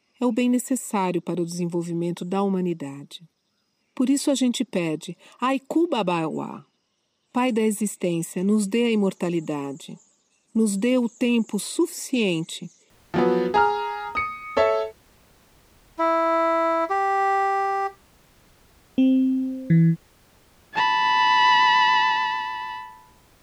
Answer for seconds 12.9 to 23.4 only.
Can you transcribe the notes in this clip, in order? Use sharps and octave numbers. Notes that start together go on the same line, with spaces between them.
F3 F#3 B3
G#4 A#5 F6
D#6 C#7
A4 C#5 E5
E4
G4
C4
E3
A5 B5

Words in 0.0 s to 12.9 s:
é o bem necessário para o desenvolvimento da humanidade. Por isso a gente pede, Aiku Babauá, Pai da existência, nos dê a imortalidade, nos dê o tempo suficiente